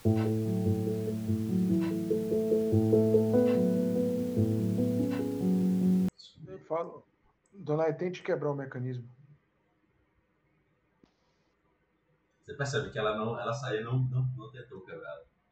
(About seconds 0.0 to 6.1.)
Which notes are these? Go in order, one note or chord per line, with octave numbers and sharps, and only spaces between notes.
A2
A3
F#3
A2
A3
A3
A2
F#3
E3
A3
A3
A3
A3
A2
A3
A3
B3
F#3
B3
B3
B3
A2
F#3
B3
C#4
G#4
F#3
F#3
F#3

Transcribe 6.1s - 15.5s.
Eu falo. Donai, tente quebrar o mecanismo. Você percebe que ela não, ela saiu e não, não, não tentou quebrar.